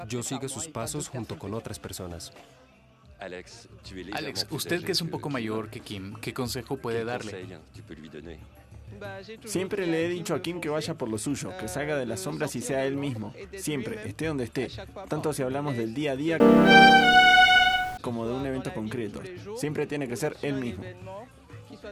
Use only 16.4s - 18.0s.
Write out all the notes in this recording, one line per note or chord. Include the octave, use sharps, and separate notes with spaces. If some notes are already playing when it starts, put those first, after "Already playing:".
Already playing: E3 G3 A#3 D4
G5
F#5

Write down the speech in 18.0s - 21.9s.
como de un evento concreto. Siempre tiene que ser él mismo.